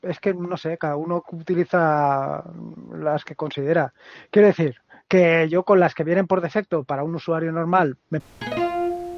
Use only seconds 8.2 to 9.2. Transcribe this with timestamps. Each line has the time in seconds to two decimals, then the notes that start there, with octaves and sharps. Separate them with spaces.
8.41 G#4
8.46 B3
8.52 D#5
8.57 F4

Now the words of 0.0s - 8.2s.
Es que no sé, cada uno utiliza las que considera. Quiero decir, que yo con las que vienen por defecto para un usuario normal me